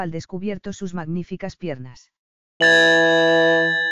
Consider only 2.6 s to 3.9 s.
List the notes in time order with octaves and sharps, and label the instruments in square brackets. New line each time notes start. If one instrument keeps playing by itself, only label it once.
[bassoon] E3 [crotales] G#6 A6 F#7